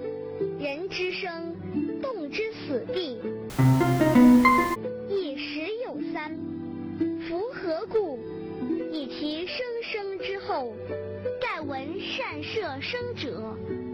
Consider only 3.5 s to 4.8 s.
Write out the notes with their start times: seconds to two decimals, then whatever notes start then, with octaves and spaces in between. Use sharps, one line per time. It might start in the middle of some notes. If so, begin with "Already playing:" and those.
3.59 C3
3.81 F4
4.01 D#4
4.15 B3
4.45 C6
4.58 F4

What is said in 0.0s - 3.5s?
人之生，动之死地，